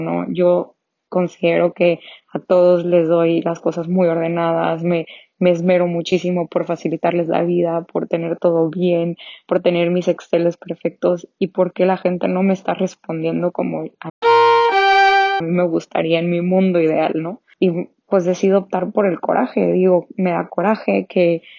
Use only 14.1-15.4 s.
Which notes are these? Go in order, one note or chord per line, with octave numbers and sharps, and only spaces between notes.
A#4 C6
G4 G5